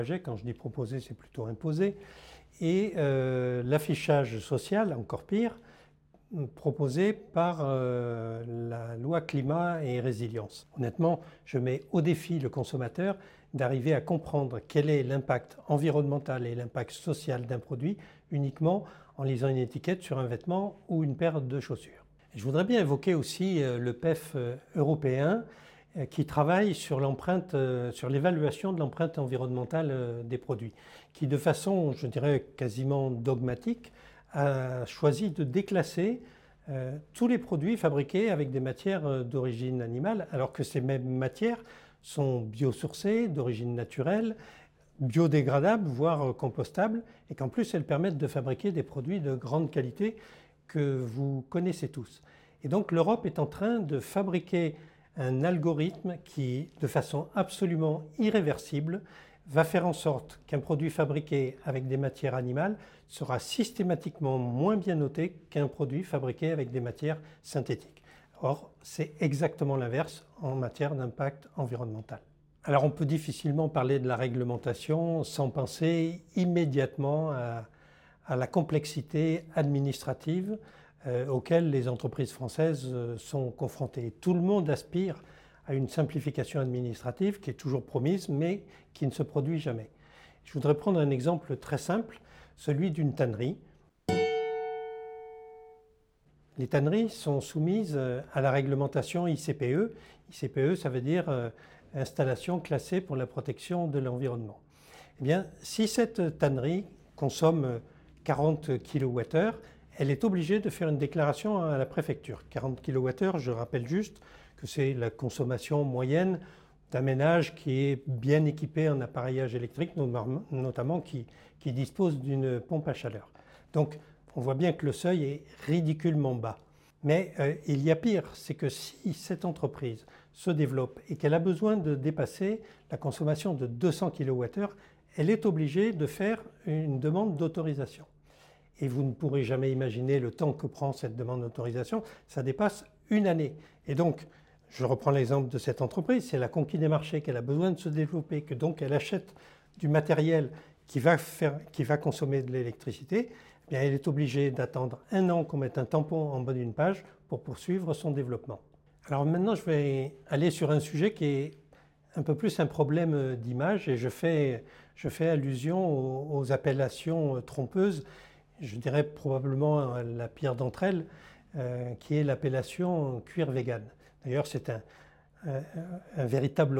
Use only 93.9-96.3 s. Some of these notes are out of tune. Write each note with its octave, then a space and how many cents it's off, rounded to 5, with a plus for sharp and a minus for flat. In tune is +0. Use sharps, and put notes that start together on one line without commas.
A4 +20 F#5 +0 A#5 +0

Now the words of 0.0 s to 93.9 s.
AGEC, quand je dis proposée, c'est plutôt imposé, et euh, l'affichage social, encore pire, proposé par euh, la loi climat et résilience. Honnêtement, je mets au défi le consommateur d'arriver à comprendre quel est l'impact environnemental et l'impact social d'un produit uniquement en lisant une étiquette sur un vêtement ou une paire de chaussures. Je voudrais bien évoquer aussi euh, le PEF européen qui travaille sur l'empreinte, euh, sur l'évaluation de l'empreinte environnementale euh, des produits, qui de façon, je dirais, quasiment dogmatique, a choisi de déclasser tous les produits fabriqués avec des matières d'origine animale, alors que ces mêmes matières sont biosourcées, d'origine naturelle, biodégradables, voire compostables, et qu'en plus elles permettent de fabriquer des produits de grande qualité que vous connaissez tous. Et donc l'Europe est en train de fabriquer un algorithme qui, de façon absolument irréversible, va faire en sorte qu'un produit fabriqué avec des matières animales sera systématiquement moins bien noté qu'un produit fabriqué avec des matières synthétiques. Or, c'est exactement l'inverse en matière d'impact environnemental. Alors on peut difficilement parler de la réglementation sans penser immédiatement à, la complexité administrative euh, auxquelles les entreprises françaises euh, sont confrontées. Tout le monde aspire à une simplification administrative qui est toujours promise, mais qui ne se produit jamais. Je voudrais prendre un exemple très simple, celui d'une tannerie.